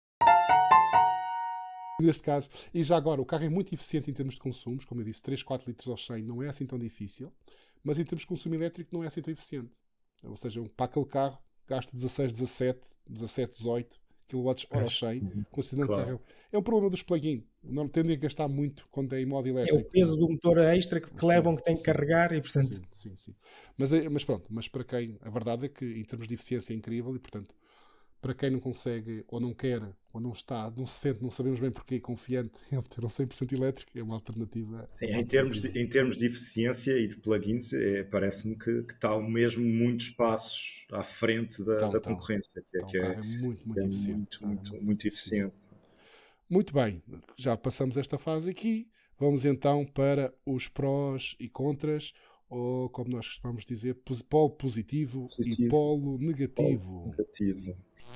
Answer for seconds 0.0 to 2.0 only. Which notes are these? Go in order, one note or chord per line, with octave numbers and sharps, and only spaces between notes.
A#5
F5 A5
F#5 A#5
A5 C6
F#5 A#5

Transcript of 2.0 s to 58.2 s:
neste caso, e já agora, o carro é muito eficiente em termos de consumos, como eu disse, 3, 4 litros ao 100 não é assim tão difícil, mas em termos de consumo elétrico não é assim tão eficiente. Ou seja, para aquele carro gasta 16, 17, 17, 18 kWh ao 100, considerando claro. que é um problema dos plug-in. Não tendem a gastar muito quando é em modo elétrico. É o peso do motor extra que, que sim, levam que tem sim. que carregar e portanto. Sim, sim, sim. Mas, é, mas pronto, mas para quem a verdade é que em termos de eficiência é incrível e portanto para quem não consegue ou não quer ou não está, não se sente, não sabemos bem porquê, confiante em obter um 100% elétrico, é uma alternativa. Sim, em, termos de, em termos de eficiência e de plugins, é, parece-me que, que, está mesmo muitos passos à frente da, então, da concorrência. Que, então, que é, é, muito, muito é eficiente. Muito, muito, muito eficiente. Muito bem, já passamos esta fase aqui. Vamos então para os prós e contras, ou como nós costumamos dizer, polo positivo, positivo. e polo negativo. Polo negativo.